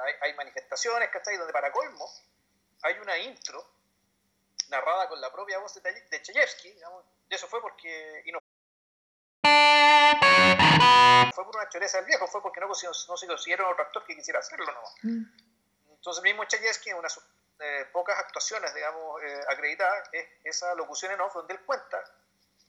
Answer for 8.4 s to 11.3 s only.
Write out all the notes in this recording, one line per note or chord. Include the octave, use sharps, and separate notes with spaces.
D4
F#2 C#5
F2 D#3
F#4 B4